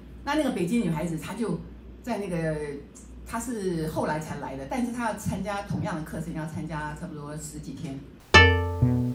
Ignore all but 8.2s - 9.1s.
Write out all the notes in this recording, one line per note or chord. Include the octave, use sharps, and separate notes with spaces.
F2 A4 D5
B2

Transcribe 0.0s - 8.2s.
那那个北京女孩子，她就在那个，她是后来才来的，但是她要参加同样的课程，要参加差不多十几天。